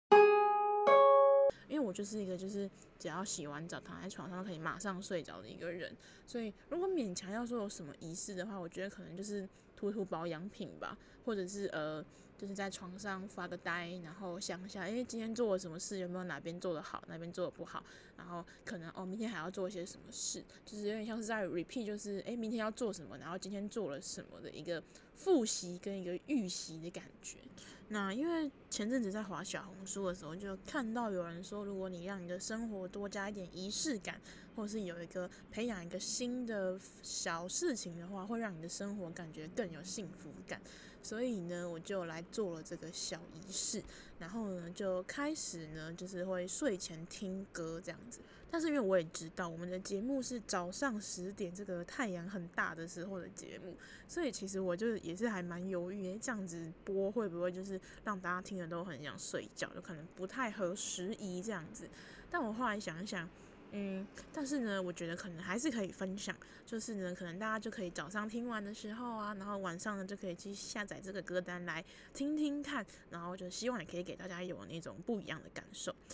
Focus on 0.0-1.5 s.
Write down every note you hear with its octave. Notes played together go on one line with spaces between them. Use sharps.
G#4
C#5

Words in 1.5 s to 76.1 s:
因为我就是一个就是只要洗完澡躺在床上可以马上睡着的一个人，所以如果勉强要说有什么仪式的话，我觉得可能就是涂涂保养品吧，或者是呃。就是在床上发个呆，然后想一下，哎，今天做了什么事？有没有哪边做的好，哪边做的不好？然后可能哦，明天还要做一些什么事？就是有点像是在 repeat，就是哎，明天要做什么，然后今天做了什么的一个 复习跟一个预习的感觉。那因为前阵子在滑小红书的时候，就看到有人说，如果你让你的生活多加一点仪式感，或是有一个培养一个新的小事情的话，会让你的生活感觉更有幸福感。所以呢，我就来做了这个小仪式，然后呢，就开始呢，就是会睡前听歌这样子。但是因为我也知道我们的节目是早上十点这个太阳很大的时候的节目，所以其实我就也是还蛮犹豫，诶，这样子播会不会就是让大家听了都很想睡觉，就可能不太合时宜这样子。但我后来想一想。嗯，但是呢，我觉得可能还是可以分享，就是呢，可能大家就可以早上听完的时候啊，然后晚上呢就可以去下载这个歌单来听听看，然后就希望也可以给大家有那种不一样的感受。